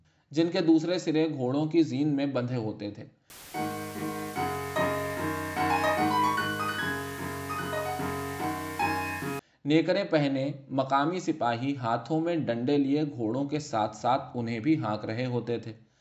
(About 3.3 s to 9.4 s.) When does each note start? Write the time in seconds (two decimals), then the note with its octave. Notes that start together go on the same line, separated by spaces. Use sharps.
3.54 G#2 D#3 F#5
3.95 G#2 D#3
4.36 F#2 C#3 F#5
4.76 F#2 C#3 D#5
5.17 F#2 D#3
5.56 F#2 D#3 F#5
5.70 G#5
5.84 D#5
5.97 G#2 D#3 F#5
6.10 B5
6.24 C#6
6.37 G#2 D#3 F#6
6.60 D#6
6.68 F#6
6.78 F#2 C#3 G#6
7.18 F#2 C#3
7.49 D#6
7.58 F#2 C#3 F#6
7.73 D#5
7.85 F#5
7.99 F#2 C#3
8.39 F#2 D#3 F#5
8.79 F#2 D#3 G#5
9.22 C#3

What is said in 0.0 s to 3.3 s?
جن کے دوسرے سرے گھوڑوں کی زین میں بندھے ہوتے تھے۔